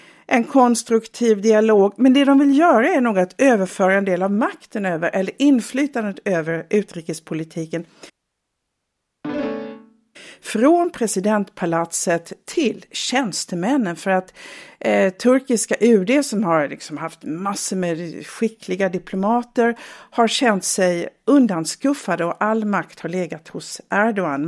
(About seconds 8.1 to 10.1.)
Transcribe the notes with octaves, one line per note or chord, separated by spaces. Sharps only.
D3 A3 B3 C#4 D4